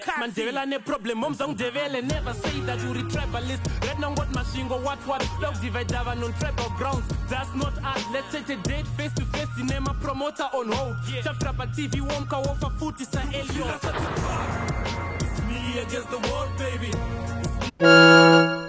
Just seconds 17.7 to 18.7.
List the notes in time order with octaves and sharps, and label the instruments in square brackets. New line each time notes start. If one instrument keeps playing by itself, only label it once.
[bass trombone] E3 [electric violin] C#5 F6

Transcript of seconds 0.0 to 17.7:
mandevela neproblem momzangudevele never say that uri tribalist rednangot masvingo what machine or what? Dokudivida vanhu on tribal grounds. That's not art let's set a date face to face. Ine promoter on hold. Chafira patv womka wofa futi saelio It's me against the world, baby.